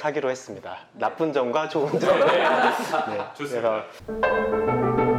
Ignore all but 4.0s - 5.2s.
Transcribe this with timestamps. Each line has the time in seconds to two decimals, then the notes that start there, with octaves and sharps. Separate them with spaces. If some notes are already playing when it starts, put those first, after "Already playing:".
4.08 A3
4.23 A3 C5
4.37 A3
4.52 A3 A4
4.67 B2 A4
4.82 A3 G4
4.97 B2 A4